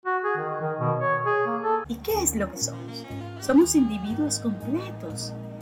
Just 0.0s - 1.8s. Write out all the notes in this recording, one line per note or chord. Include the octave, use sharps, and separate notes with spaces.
F#4
G#4
D#3
D#3
B2
C#5
G#4
A#3
A4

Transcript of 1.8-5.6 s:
¿Y qué es lo que somos? Somos individuos completos.